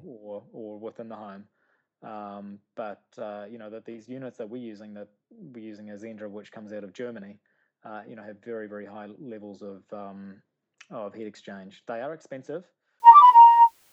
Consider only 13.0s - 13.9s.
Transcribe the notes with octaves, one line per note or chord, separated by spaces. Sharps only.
A#5
D6
B5
A#5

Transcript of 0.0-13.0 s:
or or within the home um, but uh, you know that these units that we're using that we're using a Zehnder which comes out of Germany uh, you know have very very high levels of um, of heat exchange they are expensive